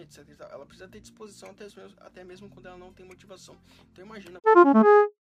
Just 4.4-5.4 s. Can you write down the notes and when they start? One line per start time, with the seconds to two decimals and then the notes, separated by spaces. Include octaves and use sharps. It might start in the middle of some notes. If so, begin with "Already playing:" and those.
4.46 A4
4.56 F4
4.65 C#4
4.74 A3
4.83 G#4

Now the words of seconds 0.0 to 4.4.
etc. Ela precisa ter disposição até mesmo, até mesmo quando ela não tem motivação. Então imagina